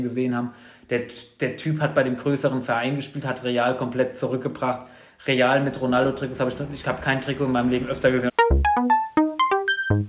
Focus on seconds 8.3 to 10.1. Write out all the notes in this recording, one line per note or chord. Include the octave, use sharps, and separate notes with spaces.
A#4
C#2
G#5
B3
A5
D#4
C6
G4
G6
G#2